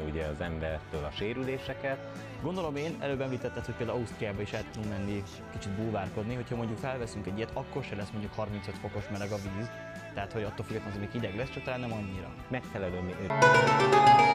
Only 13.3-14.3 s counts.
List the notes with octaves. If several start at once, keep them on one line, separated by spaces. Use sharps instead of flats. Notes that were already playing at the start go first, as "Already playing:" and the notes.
Already playing: C#3 A3
B4
A#4
A4
G4
G#4
G#4
A#4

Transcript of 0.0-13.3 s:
ugye az embertől a sérüléseket. Gondolom én, előbb említetted, hogy például Ausztriába is el tudunk menni kicsit búvárkodni, hogyha mondjuk felveszünk egy ilyet, akkor se lesz mondjuk 35 fokos meleg a víz, tehát hogy attól függetlenül az még hideg lesz, csak talán nem annyira. Megfelelő